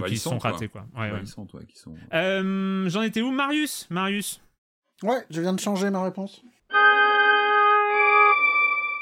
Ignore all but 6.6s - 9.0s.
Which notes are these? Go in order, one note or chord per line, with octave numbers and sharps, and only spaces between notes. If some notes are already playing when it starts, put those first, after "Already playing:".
G#4 D#6 G6
D6 D7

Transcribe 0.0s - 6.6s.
qui sont ratées, quoi. Ouais, ouais. Qui sont... Euh, J'en étais où Marius? Marius Ouais, je viens de changer ma réponse.